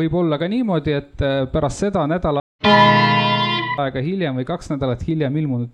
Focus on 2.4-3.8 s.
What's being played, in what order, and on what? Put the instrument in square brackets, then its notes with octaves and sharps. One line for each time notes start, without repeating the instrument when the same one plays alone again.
[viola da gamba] B2 D#3 A3 [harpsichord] G#3 [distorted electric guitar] F4 [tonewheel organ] B5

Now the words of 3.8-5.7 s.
aega hiljem või kaks nädalat hiljem ilmunud